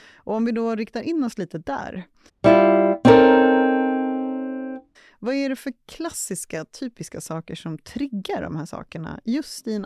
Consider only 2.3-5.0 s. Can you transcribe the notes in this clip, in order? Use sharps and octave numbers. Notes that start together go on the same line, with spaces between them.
G3 E4 F4
C4 C#4 D#4 A4 A#4